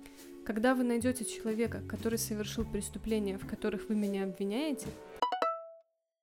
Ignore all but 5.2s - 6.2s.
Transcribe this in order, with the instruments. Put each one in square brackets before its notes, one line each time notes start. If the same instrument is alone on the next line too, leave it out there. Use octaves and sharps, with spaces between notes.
[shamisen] B5
F#5
E5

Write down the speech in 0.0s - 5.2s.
когда вы найдете человека, который совершил преступления, в которых вы меня обвиняете,